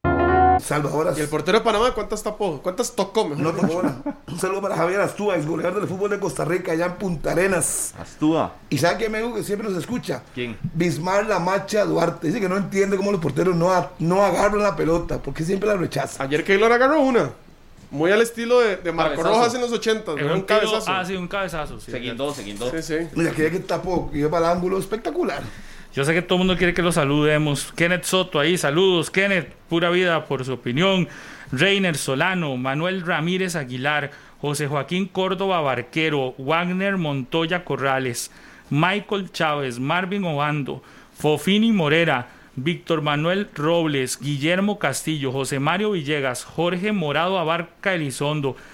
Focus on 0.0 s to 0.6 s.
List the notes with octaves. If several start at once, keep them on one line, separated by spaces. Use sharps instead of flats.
E2 C#3 E3 F4
F4
F#4